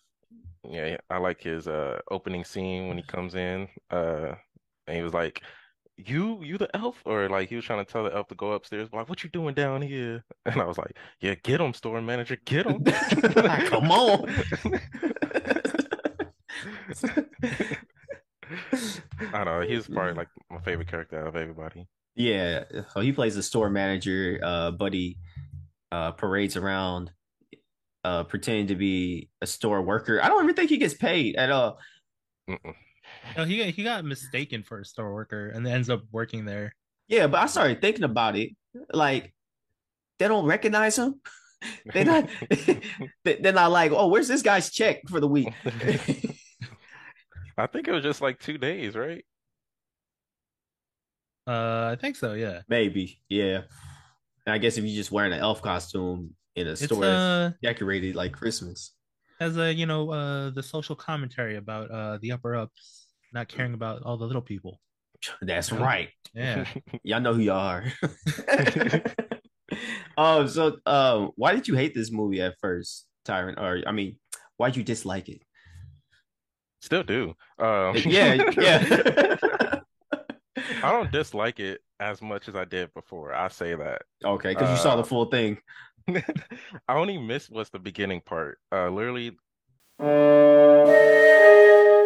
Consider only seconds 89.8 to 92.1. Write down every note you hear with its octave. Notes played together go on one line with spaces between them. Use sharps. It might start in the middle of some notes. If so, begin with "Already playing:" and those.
D3
A4 D#5
G#4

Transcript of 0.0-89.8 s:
Yeah, yeah, I like his uh opening scene when he comes in. Uh and he was like, You you the elf? Or like he was trying to tell the elf to go upstairs, like, what you doing down here? And I was like, Yeah, get him, store manager, get him. Come on. I don't know, he's probably like my favorite character out of everybody. Yeah, so he plays the store manager. Uh, Buddy uh, parades around, uh, pretending to be a store worker. I don't even think he gets paid at all. Mm-mm. No, he got, he got mistaken for a store worker and then ends up working there. Yeah, but I started thinking about it. Like, they don't recognize him. They're not. they- They're not like, oh, where's this guy's check for the week? I think it was just like two days, right? Uh, I think so. Yeah. Maybe, yeah. And I guess if you're just wearing an elf costume in a It's store uh decorated like Christmas. as a you know uh the social commentary about uh the upper ups not caring about all the little people. That's right. Yeah. Y'all know who y'all are. um, so um, why did you hate this movie at first, Tyron? Or I mean, why'd you dislike it? Still do. Um, yeah, yeah. I don't dislike it as much as I did before. I say that. okay, because you saw the Uh, full thing. I only missed was the beginning part. Uh, literally